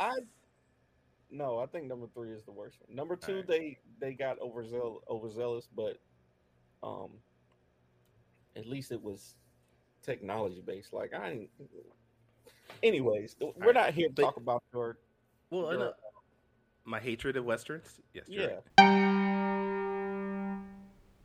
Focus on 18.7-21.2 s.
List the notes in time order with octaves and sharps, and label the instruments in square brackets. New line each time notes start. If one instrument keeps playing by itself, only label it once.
[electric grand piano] G3 A#5 C#7 [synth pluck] G5